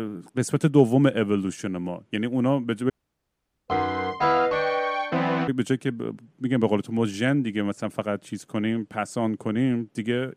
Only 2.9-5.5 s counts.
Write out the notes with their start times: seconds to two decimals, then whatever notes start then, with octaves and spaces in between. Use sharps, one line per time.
3.70 F#2 D#4 B4 C6
4.21 B3 E4 B4 D#5 F5
4.51 D4 G5 C#6
5.12 E3 F#3 B3 C4 D5